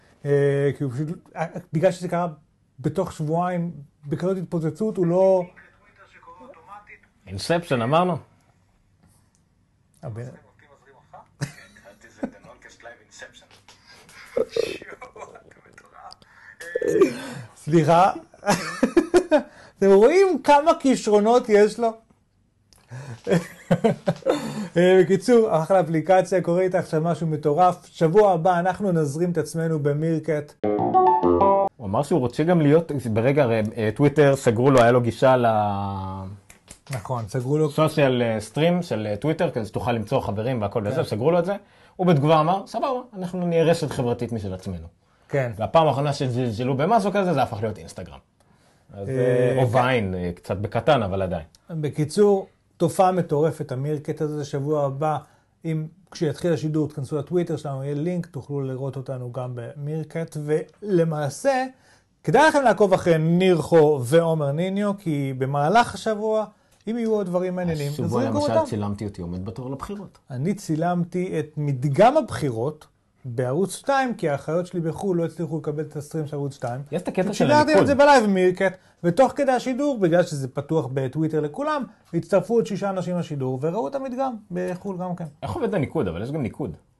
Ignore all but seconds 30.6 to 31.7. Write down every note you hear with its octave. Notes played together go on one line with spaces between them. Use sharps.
G#2
A#1
F#4
A5
F2
G3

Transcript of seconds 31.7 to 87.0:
הוא אמר שהוא רוצה גם להיות, ברגע, הרי אה, טוויטר סגרו לו, היה לו גישה נכון, סגרו לו. לסושיאל סטרים של אה, טוויטר, כדי שתוכל למצוא חברים והכל וזה, סגרו לו את זה. הוא בתגובה אמר, סבבה, אנחנו נהיה רשת חברתית משל עצמנו. כן. והפעם האחרונה שזלזלו במשהו כזה, זה הפך להיות אינסטגרם. אז, אה, אה, או. ויין, אה, קצת בקטן, אבל עדיין. בקיצור, תופעה מטורפת, המירקט הזה, שבוע הבא, אם כשיתחיל השידור תכנסו לטוויטר שלנו, יהיה לינק, תוכלו לראות אותנו גם במירקט, ולמעשה, כדאי לכם לעקוב אחרי ניר חו ועומר ניניו, כי במהלך השבוע, אם יהיו עוד דברים מעניינים, השבוע תזרקו למשל אותם. צילמתי אותי עומד בתור לבחירות. אני צילמתי את מדגם הבחירות בערוץ 2, כי האחיות שלי בחו"ל לא הצליחו לקבל את הסטרים של ערוץ 2. יש את הקטע של שידרתי את הליכוד. זה בלייב מירקט, ותוך כדי השידור, בגלל שזה פתוח בטוויטר לכולם, הצטרפו עוד שישה אנשים לשידור, וראו את המדגם בחו"ל גם כן. איך עובד הניקוד? אבל יש גם ניקוד.